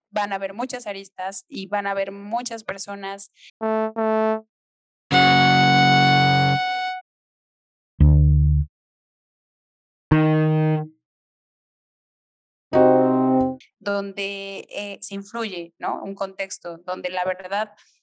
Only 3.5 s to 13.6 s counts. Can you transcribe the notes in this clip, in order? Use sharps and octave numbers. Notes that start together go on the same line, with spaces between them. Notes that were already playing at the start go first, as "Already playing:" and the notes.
A3
A3
C#3 F#3 F#5
D2
D#3
C3 C4 D#4 F#4